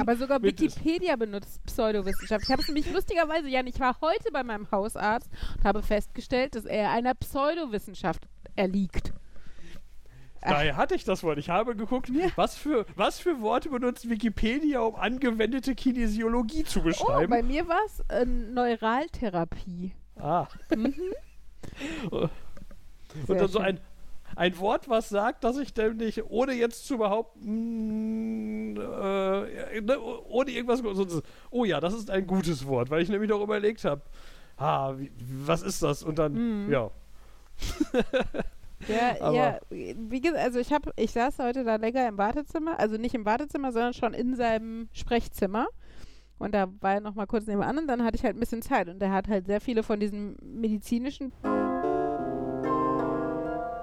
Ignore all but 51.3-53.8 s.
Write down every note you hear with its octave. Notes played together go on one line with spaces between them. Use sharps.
G#2 C4 E4 F4 G#4
D3 F#4
E2 C3
D#3 A4 C5 C6
E3 A#3 E4
F5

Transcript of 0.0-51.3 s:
Aber sogar Wikipedia benutzt Pseudowissenschaft. Ich habe es nämlich lustigerweise, Jan, ich war heute bei meinem Hausarzt und habe festgestellt, dass er einer Pseudowissenschaft erliegt. Daher hatte ich das Wort. Ich habe geguckt, Ja. was, für, was für Worte benutzt Wikipedia, um angewendete Kinesiologie zu Oh, beschreiben. bei mir war es äh, Neuraltherapie. ah. Mhm. Und Sehr dann so ein, ein Wort, was sagt, dass ich nämlich, ohne jetzt zu behaupten, äh, ne, ohne irgendwas, so, oh ja, das ist ein gutes Wort, weil ich nämlich noch überlegt habe, ah, wie, was ist das? Und dann, Mhm. ja. Ja, Aber- ja, wie gesagt, also ich habe, ich saß heute da länger im Wartezimmer, also nicht im Wartezimmer, sondern schon in seinem Sprechzimmer. Und da war er noch mal kurz nebenan und dann hatte ich halt ein bisschen Zeit. Und er hat halt sehr viele von diesen medizinischen